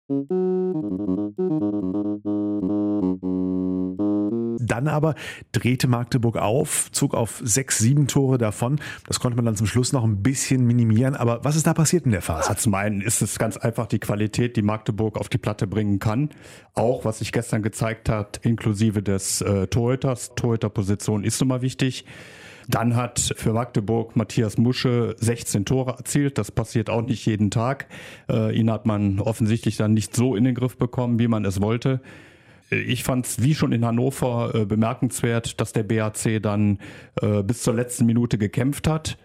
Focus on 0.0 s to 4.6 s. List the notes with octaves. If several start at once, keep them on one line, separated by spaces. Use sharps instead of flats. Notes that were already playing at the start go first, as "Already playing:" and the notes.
C#3
F#3
D#3
G#2
F#2
G#2
F#2
G#2
F#3
D#3
G#2
G#2
F#2
G#2
G#2
G#2
F#2
G#2
F#2
F#2
G#2
A#2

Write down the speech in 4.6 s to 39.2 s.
Dann aber drehte Magdeburg auf, zog auf sechs, sieben Tore davon. Das konnte man dann zum Schluss noch ein bisschen minimieren. Aber was ist da passiert in der Phase? Zum einen ist es ganz einfach die Qualität, die Magdeburg auf die Platte bringen kann. Auch was sich gestern gezeigt hat, inklusive des äh, Torhüters. Torhüterposition ist immer wichtig. Dann hat für Magdeburg Matthias Musche 16 Tore erzielt. Das passiert auch nicht jeden Tag. Äh, ihn hat man offensichtlich dann nicht so in den Griff bekommen, wie man es wollte. Ich fand es wie schon in Hannover äh, bemerkenswert, dass der BAC dann äh, bis zur letzten Minute gekämpft hat.